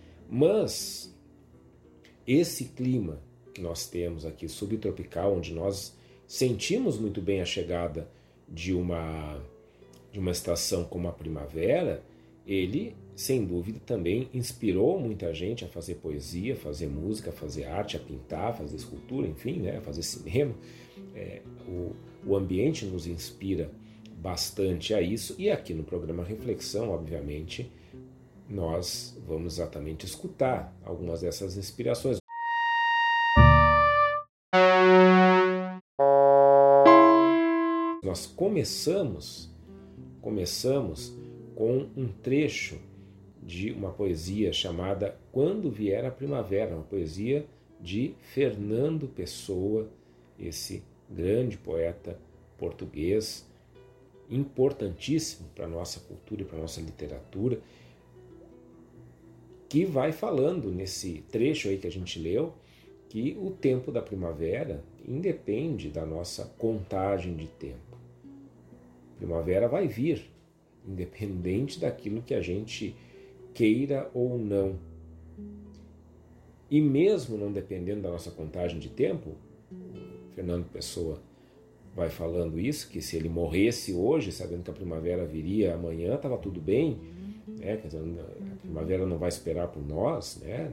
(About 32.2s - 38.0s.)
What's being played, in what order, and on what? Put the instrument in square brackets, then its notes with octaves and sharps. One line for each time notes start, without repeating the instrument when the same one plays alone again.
[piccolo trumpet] A#5
[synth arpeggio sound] D2 A#2 [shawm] D5
[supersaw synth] F#3
[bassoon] C#3
[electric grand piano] E4 C6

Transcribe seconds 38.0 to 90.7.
Nós começamos, começamos com um trecho de uma poesia chamada Quando Vier a Primavera, uma poesia de Fernando Pessoa, esse grande poeta português, importantíssimo para a nossa cultura e para a nossa literatura, que vai falando nesse trecho aí que a gente leu que o tempo da primavera independe da nossa contagem de tempo. Primavera vai vir, independente daquilo que a gente queira ou não. E mesmo não dependendo da nossa contagem de tempo, Fernando Pessoa vai falando isso, que se ele morresse hoje, sabendo que a primavera viria amanhã, estava tudo bem, né? Dizer, a primavera não vai esperar por nós, né?